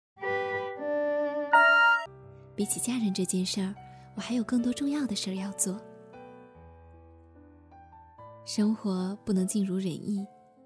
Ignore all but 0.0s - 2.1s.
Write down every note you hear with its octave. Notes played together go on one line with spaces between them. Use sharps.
G4 B4
D4
E5 A#5 F6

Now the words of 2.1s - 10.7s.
比起嫁人这件事儿，我还有更多重要的事儿要做。生活不能尽如人意，